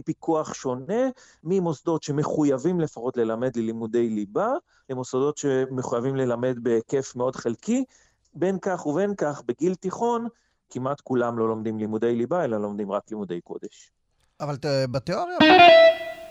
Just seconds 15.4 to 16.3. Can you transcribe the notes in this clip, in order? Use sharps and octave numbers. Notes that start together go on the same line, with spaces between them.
D#4
F#4
F4
E5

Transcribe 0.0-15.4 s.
פיקוח שונה, ממוסדות שמחויבים לפחות ללמד ללימודי ליבה, למוסדות שמחויבים ללמד בהיקף מאוד חלקי. בין כך ובין כך, בגיל תיכון, כמעט כולם לא לומדים לימודי ליבה, אלא לומדים רק לימודי קודש. אבל בתיאוריה,